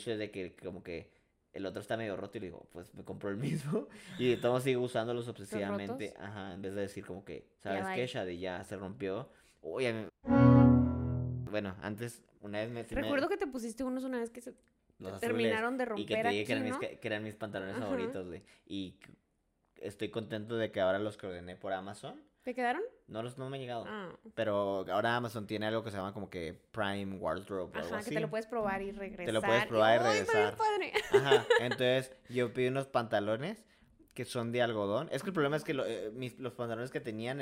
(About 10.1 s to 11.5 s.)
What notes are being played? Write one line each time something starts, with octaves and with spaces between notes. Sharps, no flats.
E2 B2 B3 C#4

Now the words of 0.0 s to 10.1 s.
soy de que como que el otro está medio roto y le digo, pues me compro el mismo. Y de todos sigo usándolos obsesivamente. Ajá, en vez de decir como que, ¿sabes qué? Shadi ya se rompió. Mí-